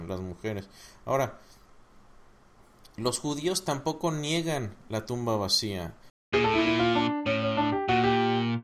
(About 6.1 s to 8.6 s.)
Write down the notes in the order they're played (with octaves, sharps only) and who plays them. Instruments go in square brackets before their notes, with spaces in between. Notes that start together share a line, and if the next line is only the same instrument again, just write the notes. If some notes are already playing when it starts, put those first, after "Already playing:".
[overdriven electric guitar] A#2 [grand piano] G#4
[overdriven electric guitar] A2 [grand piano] A4
[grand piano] E4
[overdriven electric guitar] A#2
[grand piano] E4
F4
D4
[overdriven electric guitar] A2 [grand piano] C#4
[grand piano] C#4
D4
G4
[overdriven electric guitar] A#2 [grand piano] F#4
[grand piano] G4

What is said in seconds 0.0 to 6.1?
las mujeres. Ahora, los judíos tampoco niegan la tumba vacía.